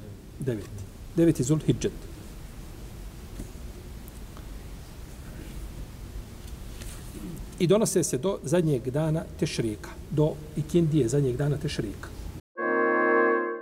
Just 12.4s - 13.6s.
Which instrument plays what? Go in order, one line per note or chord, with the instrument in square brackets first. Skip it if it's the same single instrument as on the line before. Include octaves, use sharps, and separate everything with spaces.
[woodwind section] D#3 A#3 C4 F4 C5 C#5